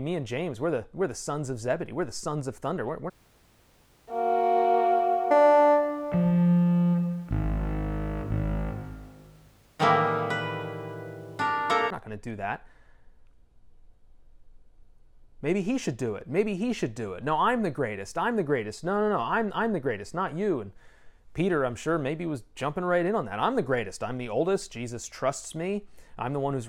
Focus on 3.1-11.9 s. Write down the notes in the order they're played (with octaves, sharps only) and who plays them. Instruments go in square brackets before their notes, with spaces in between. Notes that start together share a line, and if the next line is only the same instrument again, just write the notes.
[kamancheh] A#3 F#4
[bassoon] D4
[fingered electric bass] F3
G#1
G#1
[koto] A2 D#3 E3 G3 A#3 E4
B4
D4 A#4
A#3 A4 A#4 A#5